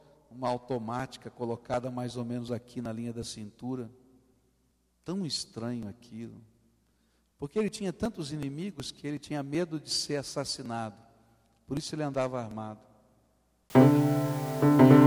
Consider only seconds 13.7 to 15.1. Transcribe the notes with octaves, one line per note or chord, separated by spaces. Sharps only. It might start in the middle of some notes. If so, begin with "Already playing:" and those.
C3
D3
D3
C3
D3